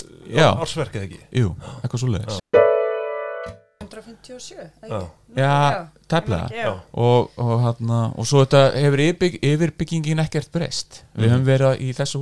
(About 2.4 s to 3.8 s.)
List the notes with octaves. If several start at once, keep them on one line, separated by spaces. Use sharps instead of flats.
A4 B4 C#5 D5 E5